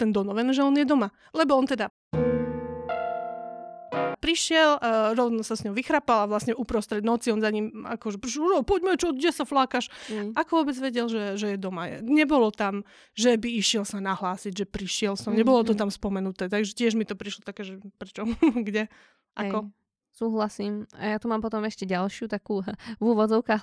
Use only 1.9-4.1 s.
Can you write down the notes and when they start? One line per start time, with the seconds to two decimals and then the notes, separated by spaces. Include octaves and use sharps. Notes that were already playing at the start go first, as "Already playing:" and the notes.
2.13 D#2 F3 A#3 B3
2.89 E5 F5
3.92 D#3 F#3 C#4 B4 D#5 F5